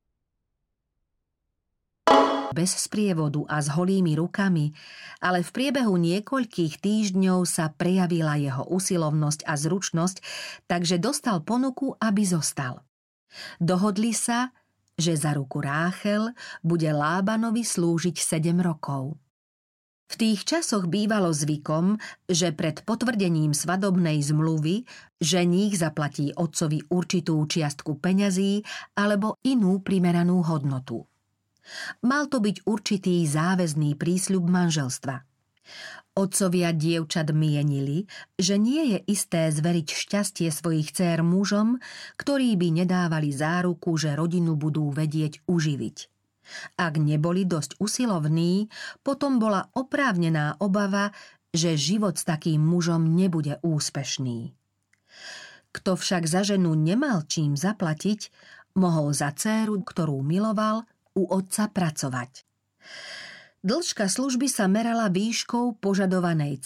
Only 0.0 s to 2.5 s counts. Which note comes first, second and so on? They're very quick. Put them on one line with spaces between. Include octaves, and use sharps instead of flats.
E4 C#4 G#4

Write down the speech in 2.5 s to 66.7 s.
bez sprievodu a s holými rukami, ale v priebehu niekoľkých týždňov sa prejavila jeho usilovnosť a zručnosť, takže dostal ponuku, aby zostal. Dohodli sa, že za ruku Ráchel bude Lábanovi slúžiť 7 rokov. V tých časoch bývalo zvykom, že pred potvrdením svadobnej zmluvy ženích zaplatí otcovi určitú čiastku peňazí alebo inú primeranú hodnotu. Mal to byť určitý záväzný prísľub manželstva– Otcovia dievčat mienili, že nie je isté zveriť šťastie svojich dcér mužom, ktorí by nedávali záruku, že rodinu budú vedieť uživiť. Ak neboli dosť usilovní, potom bola oprávnená obava, že život s takým mužom nebude úspešný. Kto však za ženu nemal čím zaplatiť, mohol za dceru, ktorú miloval, u otca pracovať. Dĺžka služby sa merala výškou požadovanej